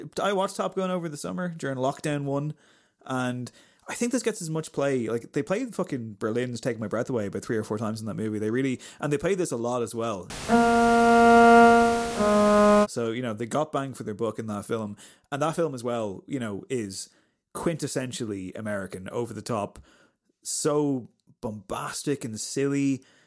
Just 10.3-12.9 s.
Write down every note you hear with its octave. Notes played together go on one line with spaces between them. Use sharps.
A#3
G#3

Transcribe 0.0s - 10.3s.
I watched Top Gun over the summer during lockdown one, and I think this gets as much play. Like they played fucking Berlin's "Take My Breath Away" about three or four times in that movie. They really and they played this a lot as well.